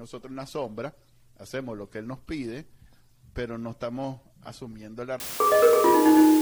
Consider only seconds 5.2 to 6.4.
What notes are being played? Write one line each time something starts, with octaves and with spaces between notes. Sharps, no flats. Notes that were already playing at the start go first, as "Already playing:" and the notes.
G#4
D#5
A#4
G#4
F4
D#4
D#4
D#4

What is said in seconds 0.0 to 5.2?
nosotros en la sombra hacemos lo que él nos pide, pero no estamos asumiendo las